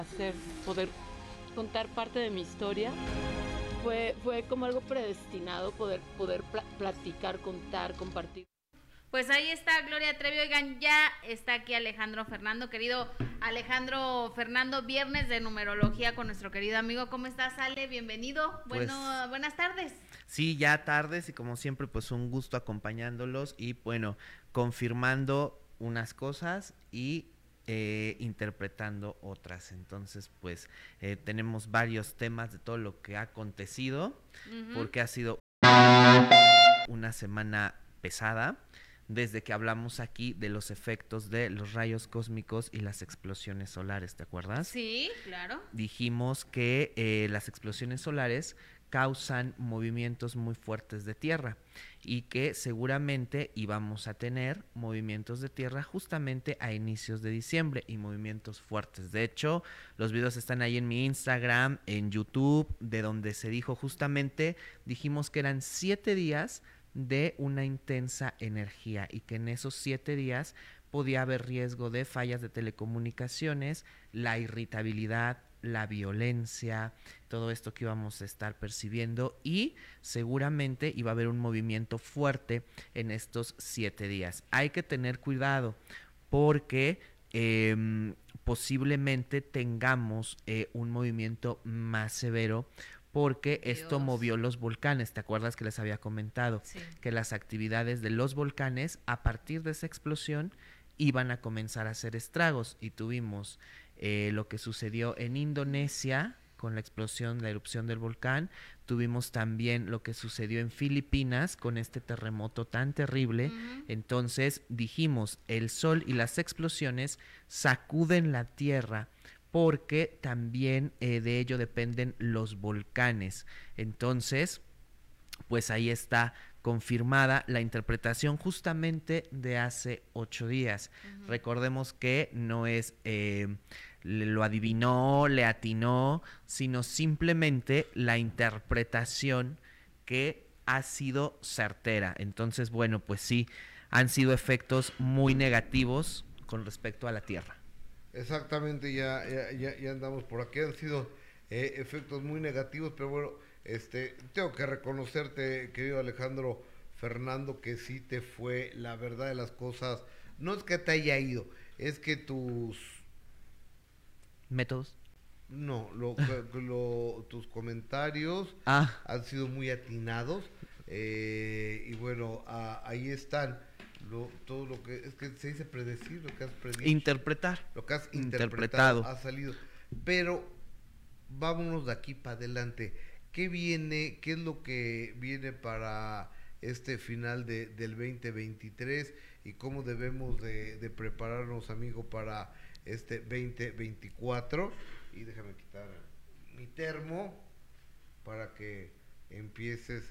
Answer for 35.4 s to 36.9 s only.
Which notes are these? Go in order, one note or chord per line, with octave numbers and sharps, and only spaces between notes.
B2
F5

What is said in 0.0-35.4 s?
hacer, poder contar parte de mi historia. Fue, fue como algo predestinado poder, poder platicar, contar, compartir. Pues ahí está Gloria Trevi. Oigan, ya está aquí Alejandro Fernando, querido Alejandro Fernando, viernes de numerología con nuestro querido amigo. ¿Cómo estás, Ale? Bienvenido. Bueno, pues buenas tardes. Sí, ya tardes y como siempre, pues un gusto acompañándolos y bueno, confirmando unas cosas y eh, interpretando otras. Entonces, pues eh, tenemos varios temas de todo lo que ha acontecido, porque ha sido